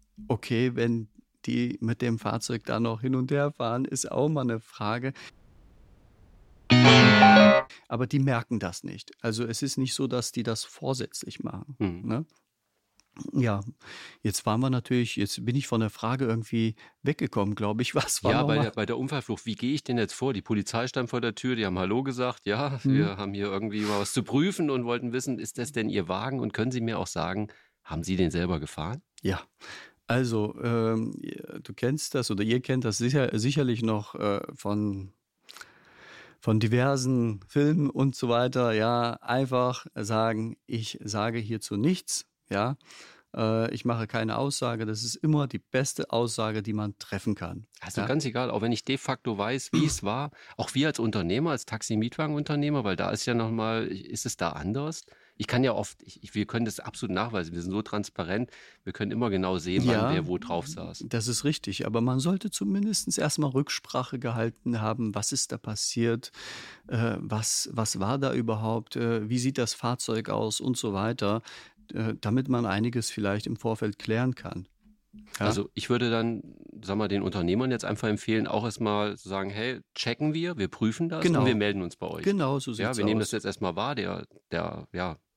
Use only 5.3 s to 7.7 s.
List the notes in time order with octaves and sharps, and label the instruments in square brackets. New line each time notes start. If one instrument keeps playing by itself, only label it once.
[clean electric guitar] B2 [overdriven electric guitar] D#4 D#5
[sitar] C3 A3 [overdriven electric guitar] C#5 G5
[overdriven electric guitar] G#3 C5
[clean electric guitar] G5
C#5 D#5